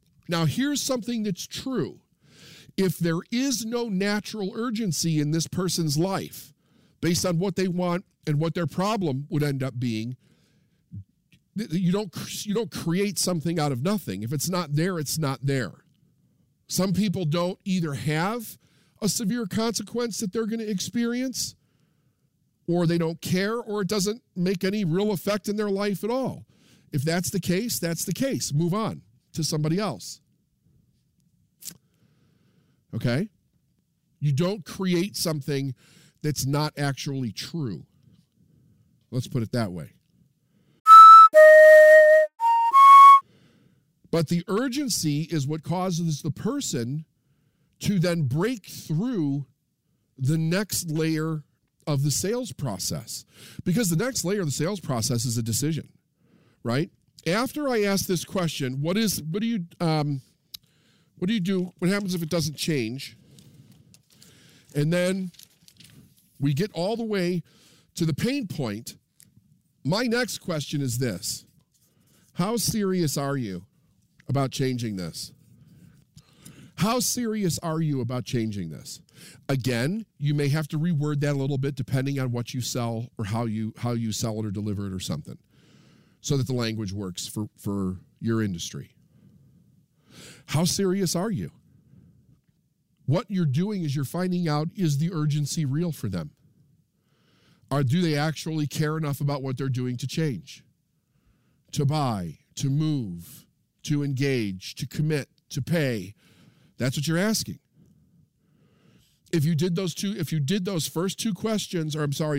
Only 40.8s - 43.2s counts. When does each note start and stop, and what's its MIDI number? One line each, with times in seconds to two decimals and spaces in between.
40.88 41.25 88
41.34 42.23 75
42.41 42.69 82
42.73 43.15 85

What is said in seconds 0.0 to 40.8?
Now, here's something that's true. If there is no natural urgency in this person's life, based on what they want and what their problem would end up being, you don't you don't create something out of nothing. If it's not there, it's not there. Some people don't either have a severe consequence that they're going to experience or they don't care or it doesn't make any real effect in their life at all. If that's the case, that's the case. Move on to somebody else. Okay? You don't create something that's not actually true. Let's put it that way.